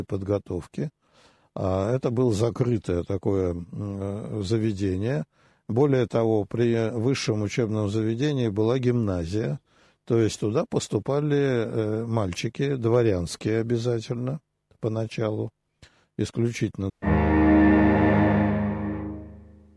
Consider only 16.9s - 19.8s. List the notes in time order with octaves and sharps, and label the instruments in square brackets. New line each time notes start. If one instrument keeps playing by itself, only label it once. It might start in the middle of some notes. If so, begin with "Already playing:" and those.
[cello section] D#2 G#2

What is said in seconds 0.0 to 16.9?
подготовки. А это было закрытое такое заведение. Более того, при высшем учебном заведении была гимназия, то есть туда поступали э, мальчики, дворянские обязательно поначалу, исключительно